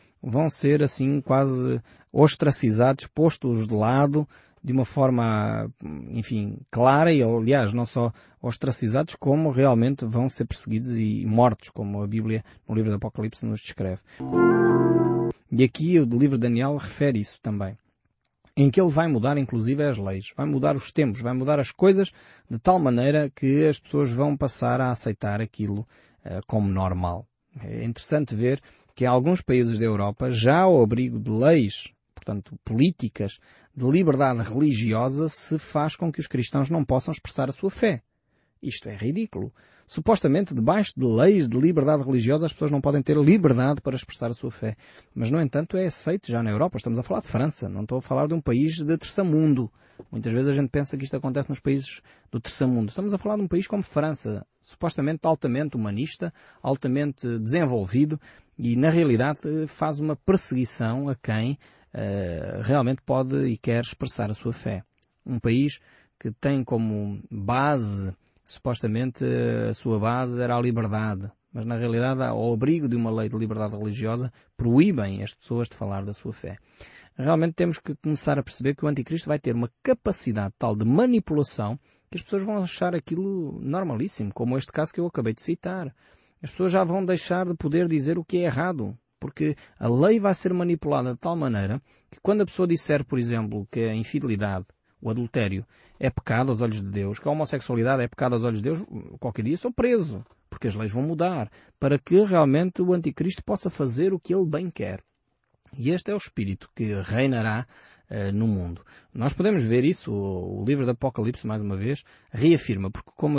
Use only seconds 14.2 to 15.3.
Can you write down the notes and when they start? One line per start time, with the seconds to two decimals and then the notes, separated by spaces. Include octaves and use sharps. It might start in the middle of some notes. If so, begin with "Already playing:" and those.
Already playing: C2
14.32 C3 F3 A3 F4
14.51 G4
14.69 C2 E4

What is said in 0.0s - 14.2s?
vão ser assim quase ostracizados, postos de lado, de uma forma, enfim, clara e, aliás, não só ostracizados, como realmente vão ser perseguidos e mortos, como a Bíblia no livro do Apocalipse nos descreve.